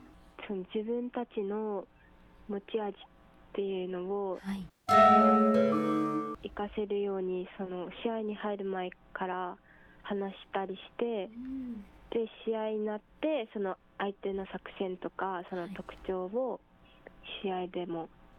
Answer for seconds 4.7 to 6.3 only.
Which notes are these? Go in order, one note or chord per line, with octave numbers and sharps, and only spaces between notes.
G#3 A3 F4 F#5 E6 A#6
C#5
D3 B4
D#4 D6